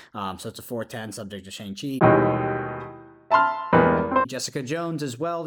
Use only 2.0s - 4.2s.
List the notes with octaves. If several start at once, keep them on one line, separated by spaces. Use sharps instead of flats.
D#2 B2 D#3 E3 G3 G#3
E5 A5 B5 C6 F6
E2 G2 G#3 A#3 B3 B5
C4 C5